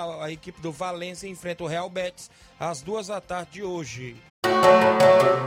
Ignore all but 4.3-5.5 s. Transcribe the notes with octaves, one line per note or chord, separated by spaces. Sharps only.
A2 F#4
F#3 A3
A2
F#3 A3
C3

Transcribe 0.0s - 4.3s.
A, a equipe do Valência enfrenta o Real Betis às duas da tarde de hoje.